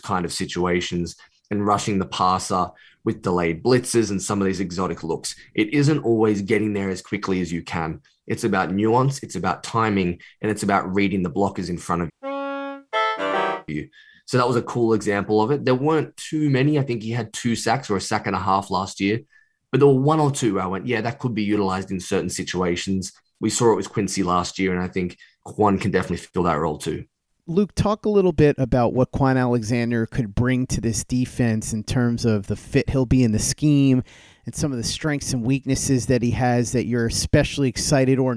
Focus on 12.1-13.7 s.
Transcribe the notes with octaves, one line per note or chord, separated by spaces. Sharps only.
C#4
A4 C5 E5
G2 E3 D4
D#3 E3 F#3 G3 G4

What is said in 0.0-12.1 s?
kind of situations and rushing the passer with delayed blitzes and some of these exotic looks. It isn't always getting there as quickly as you can. It's about nuance, it's about timing, and it's about reading the blockers in front of